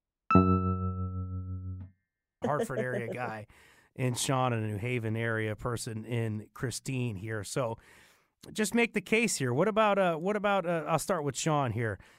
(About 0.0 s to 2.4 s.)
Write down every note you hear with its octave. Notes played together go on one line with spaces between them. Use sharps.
F#2 E6